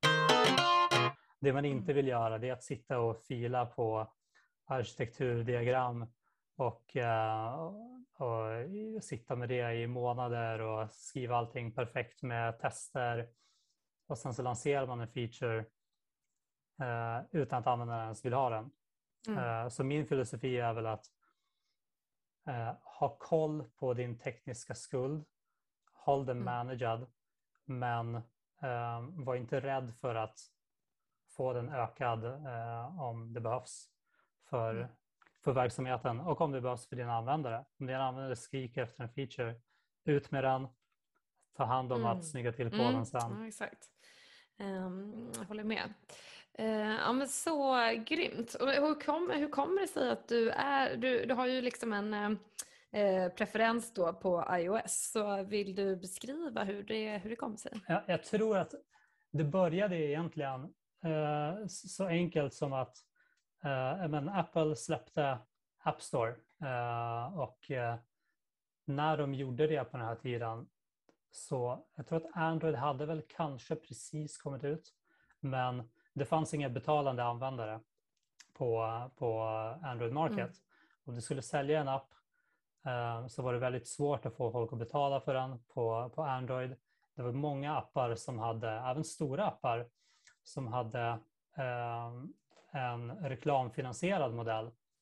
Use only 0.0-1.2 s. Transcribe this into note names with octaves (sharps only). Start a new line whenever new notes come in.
D#3 C5
B3 D#4 A4
F#3 B3 C4
D4 F4
B2 F3 G#3 F4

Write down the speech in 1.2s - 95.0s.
det man inte mm. vill göra det är att sitta och fila på arkitekturdiagram och, uh, och sitta med det i månader och skriva allting perfekt med tester och sen så lanserar man en feature uh, utan att användaren ens vill ha den. Mm. Uh, så min filosofi är väl att ha koll på din tekniska skuld, håll den mm. managad, men var inte rädd för att få den ökad eh, om det behövs för, mm. för verksamheten och om det behövs för dina användare. Om dina användare skriker efter en feature, ut med den, ta hand om mm. att snygga till koden mm. sen. Ja, exakt. Um, jag håller med. Uh, ja, men så grymt. Och hur, kom, hur kommer det sig att du är, du, du har ju liksom en uh, preferens då på iOS, så vill du beskriva hur det, hur det kom sig? Ja, jag tror att det började egentligen Eh, så enkelt som att eh, men Apple släppte App Store eh, och när de gjorde det på den här tiden så jag tror att Android hade väl kanske precis kommit ut men det fanns inga betalande användare på, på Android Market. Mm. Om du skulle sälja en app så var det väldigt svårt att få folk att betala för den på, på Android. Det var många appar som hade, även stora appar, som hade eh, en reklamfinansierad modell